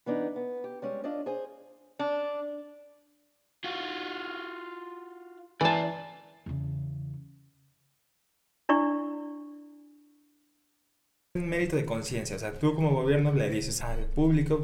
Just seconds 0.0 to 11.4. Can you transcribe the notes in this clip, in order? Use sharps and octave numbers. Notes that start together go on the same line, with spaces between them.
E3 B3 D4 D#4
B3
G4
G3 G#3 C#4
D4 F4 D5 D#5
G#4 C5 G#5
D4
F4 F#4
E3 D5 A5 A#5
E2 C#3
D4 E4 D5 C#6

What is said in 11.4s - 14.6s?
mérito de conciencia. O sea, tú como gobierno le dices al público,